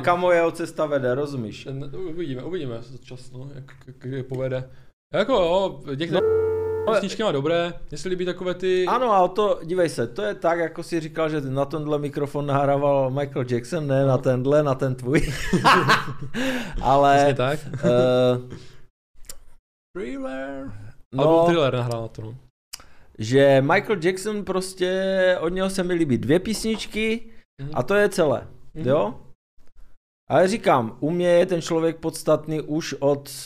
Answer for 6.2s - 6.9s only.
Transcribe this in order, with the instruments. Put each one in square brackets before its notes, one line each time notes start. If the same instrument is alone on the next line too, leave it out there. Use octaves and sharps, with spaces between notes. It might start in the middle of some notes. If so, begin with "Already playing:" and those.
Already playing: [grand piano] F#2 F3 A4 A#4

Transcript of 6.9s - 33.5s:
No, písničky má dobré, mně se líbí takové ty... Ano, a to, dívej se, to je tak, jako si říkal, že na tenhle mikrofon nahrával Michael Jackson, ne na tenhle, na ten tvůj. Ale... Přesně tak. Uh, Thriller. no, Album Thriller nahrál na to, no. Že Michael Jackson prostě, od něho se mi líbí dvě písničky Mhm. a to je celé, Mhm. jo? Ale říkám, u mě je ten člověk podstatný už od